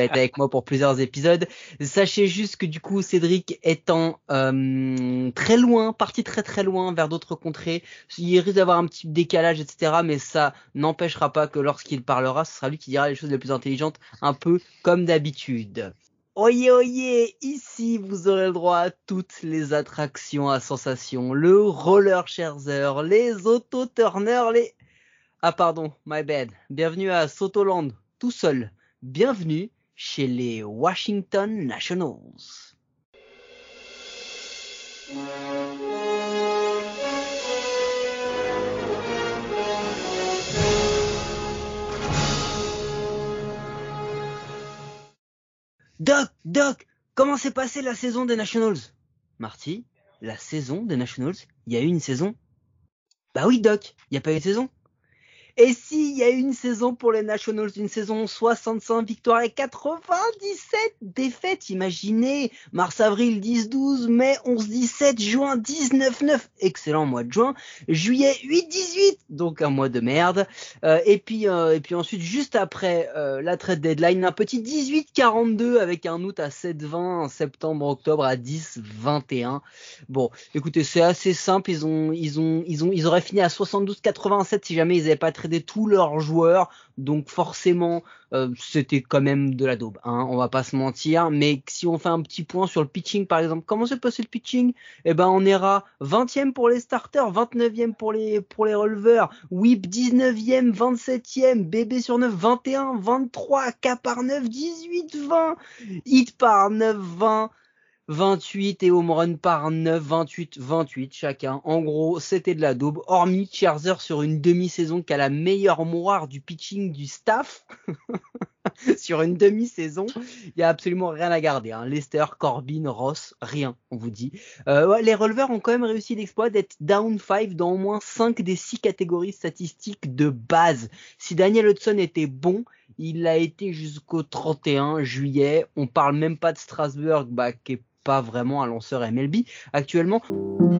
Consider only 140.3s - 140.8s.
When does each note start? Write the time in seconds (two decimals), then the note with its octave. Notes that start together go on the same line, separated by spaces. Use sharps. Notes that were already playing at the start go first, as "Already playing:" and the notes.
Already playing: G2 E3 G3
140.59 F3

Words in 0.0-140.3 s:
être avec moi pour plusieurs épisodes. Sachez juste que du coup, Cédric étant euh, très loin, parti très très loin vers d'autres contrées, il risque d'avoir un petit décalage, etc. Mais ça n'empêchera pas que lorsqu'il parlera, ce sera lui qui dira les choses les plus intelligentes, un peu comme d'habitude. Oyez, oyez, ici vous aurez le droit à toutes les attractions à sensation, le roller scherzer, les auto-turners, les ah pardon, my bad. Bienvenue à Sotoland, tout seul. Bienvenue chez les Washington Nationals. Doc, Doc, comment s'est passée la saison des Nationals? Marty, la saison des Nationals Il y a eu une saison? Bah oui, Doc, il n'y a pas eu de saison et s'il y a une saison pour les Nationals, une saison 65 victoires et 97 défaites, imaginez, mars-avril 10-12, mai 11-17, juin 19-9, excellent mois de juin, juillet 8-18, donc un mois de merde, euh, et puis euh, et puis ensuite juste après euh, la trade deadline, un petit 18-42 avec un août à 7-20, septembre-octobre à 10-21. Bon, écoutez, c'est assez simple, ils ont ils ont ils ont ils auraient fini à 72-87 si jamais ils n'avaient pas tous leurs joueurs, donc forcément euh, c'était quand même de la daube, hein, on va pas se mentir. Mais si on fait un petit point sur le pitching par exemple, comment s'est passé le pitching? Eh ben on ira 20e pour les starters, 29e pour les pour les releveurs, whip 19e, 27e, BB sur 9, 21, 23, K par 9, 18, 20, hit par 9, 20. 28 et home run par 9, 28, 28 chacun. En gros, c'était de la daube. Hormis Scherzer sur une demi-saison qui a la meilleure moire du pitching du staff. sur une demi-saison, il y a absolument rien à garder. Hein. Lester, Corbin, Ross, rien, on vous dit. Euh, les releveurs ont quand même réussi l'exploit d'être down 5 dans au moins 5 des 6 catégories statistiques de base. Si Daniel Hudson était bon, il a été jusqu'au 31 juillet. On parle même pas de Strasbourg, bah, qui est pas vraiment un lanceur MLB actuellement.